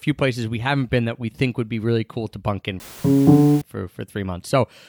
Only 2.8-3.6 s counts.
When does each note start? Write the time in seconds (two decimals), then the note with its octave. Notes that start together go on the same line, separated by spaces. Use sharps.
3.04 C#3
3.27 D3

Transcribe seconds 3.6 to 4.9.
for for three months. So,